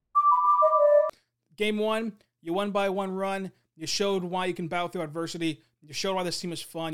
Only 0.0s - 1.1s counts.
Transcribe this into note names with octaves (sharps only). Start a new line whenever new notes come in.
D6
B5
D6
D#5
D5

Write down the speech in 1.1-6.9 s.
Game one, you won by one run. You showed why you can battle through adversity. You showed why this team is fun.